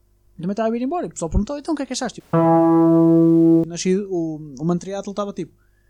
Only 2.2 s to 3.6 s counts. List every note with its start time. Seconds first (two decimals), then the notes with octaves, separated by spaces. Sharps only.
2.33 E3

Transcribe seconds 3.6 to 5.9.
Eu nasci, o, o mano triatlo estava tipo,